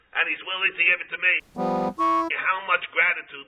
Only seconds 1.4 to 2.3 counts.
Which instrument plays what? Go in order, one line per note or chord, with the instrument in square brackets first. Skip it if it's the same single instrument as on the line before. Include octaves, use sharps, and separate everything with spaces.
[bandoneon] F3 G3 B3
[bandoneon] E4 [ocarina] C#6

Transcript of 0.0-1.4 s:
and he's willing to give it to me.